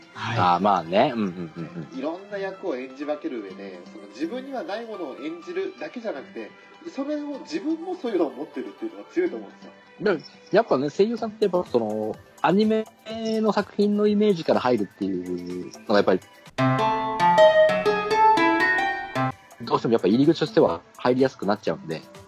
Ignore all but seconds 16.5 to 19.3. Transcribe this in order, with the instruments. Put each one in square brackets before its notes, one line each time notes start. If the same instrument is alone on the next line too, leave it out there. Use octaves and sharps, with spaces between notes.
[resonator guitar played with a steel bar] C3
A3
F3
D#5
F#3
G#4
A4
E4
F#4
G5
C3